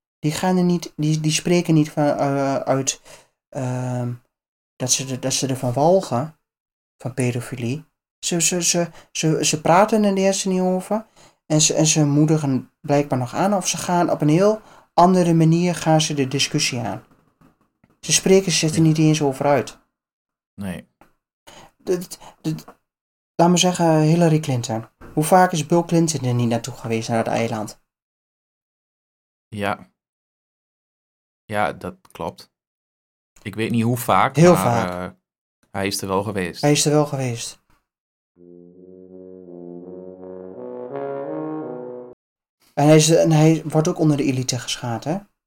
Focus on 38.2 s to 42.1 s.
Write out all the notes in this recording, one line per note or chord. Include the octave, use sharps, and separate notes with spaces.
F2
F#2
F#2
F2
F#2
F#2
B2
C#3
D#3
B2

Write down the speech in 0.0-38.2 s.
Die gaan er niet, die, die spreken niet van, eh, uit ehm, dat, ze, dat ze ervan walgen, van pedofilie. Ze, ze, ze, ze, ze praten er eerst niet over. En ze, en ze moedigen blijkbaar nog aan. Of ze gaan op een heel andere manier gaan ze de discussie aan. Ze spreken zich er niet eens over uit. Nee. dit- dit- laat me zeggen, Hillary Clinton. Hoe vaak is Bill Clinton er niet naartoe geweest naar het eiland? Ja. Ja, dat klopt. Ik weet niet hoe vaak, Heel maar vaak. eh, hij is er wel geweest. Hij is er wel geweest.